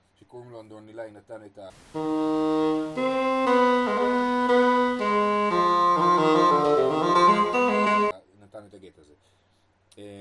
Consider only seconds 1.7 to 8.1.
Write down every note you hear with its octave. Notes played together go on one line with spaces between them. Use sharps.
D#3
C4
B3
G#3
B3
B3
G#3
F3
D#3
F3
D#3
F3
D3
D3
C3
D#3
F3
F3
G#3
B3
G#3
G#3